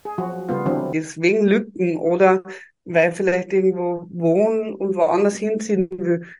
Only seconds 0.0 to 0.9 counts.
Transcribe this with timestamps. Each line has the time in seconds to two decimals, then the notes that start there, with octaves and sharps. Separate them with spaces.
0.05 G#4
0.18 F3 F#3 F#4
0.49 C#3 G3 B3 F4
0.66 D3 E3 F#3 C4 D4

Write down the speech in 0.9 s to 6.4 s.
ist, wegen Lücken oder weil vielleicht irgendwo wohnen und woanders hinziehen will,